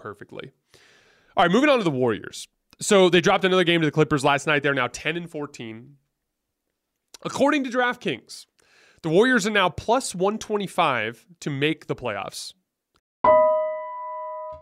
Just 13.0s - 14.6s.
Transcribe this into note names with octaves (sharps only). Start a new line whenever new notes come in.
D#5 B5